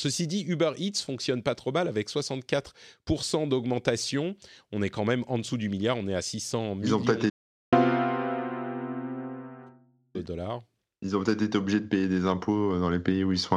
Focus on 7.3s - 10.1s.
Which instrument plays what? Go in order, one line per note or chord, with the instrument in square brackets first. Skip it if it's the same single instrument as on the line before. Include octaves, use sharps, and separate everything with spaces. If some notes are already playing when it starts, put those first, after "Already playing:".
[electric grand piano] C3 B3 C4 F4 F#4 F5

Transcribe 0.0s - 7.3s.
Ceci dit, Uber Eats fonctionne pas trop mal avec 64% d'augmentation. On est quand même en dessous du milliard, on est à 600 Ils ont millions